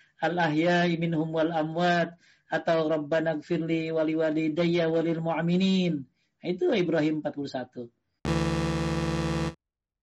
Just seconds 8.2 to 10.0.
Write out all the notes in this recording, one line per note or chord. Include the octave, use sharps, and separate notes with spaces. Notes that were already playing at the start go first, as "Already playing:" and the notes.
D2 E3